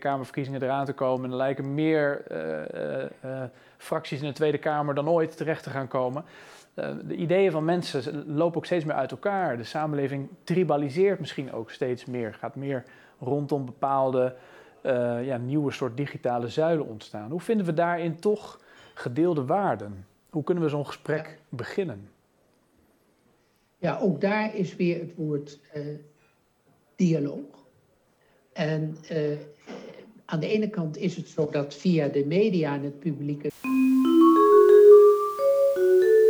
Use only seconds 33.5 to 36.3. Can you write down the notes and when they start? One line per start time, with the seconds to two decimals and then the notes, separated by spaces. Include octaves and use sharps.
33.64 C4
34.05 E4
34.21 C#6
34.36 G#4
34.52 F#4
34.69 G#4
34.91 D6
35.39 C#5
35.76 F#4
36.02 A4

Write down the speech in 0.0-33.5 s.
Kamerverkiezingen eraan te komen. En er lijken meer uh, uh, fracties in de Tweede Kamer dan ooit terecht te gaan komen. de ideeën van mensen lopen ook steeds meer uit elkaar. De samenleving tribaliseert misschien ook steeds meer. Gaat meer rondom bepaalde ja, nieuwe soort digitale zuilen ontstaan. Hoe vinden we daarin toch gedeelde waarden? Hoe kunnen we zo'n gesprek ja. beginnen? Ja, ook daar is weer het woord uh, dialoog. En uh, aan de ene kant is het zo dat via de media en het publieke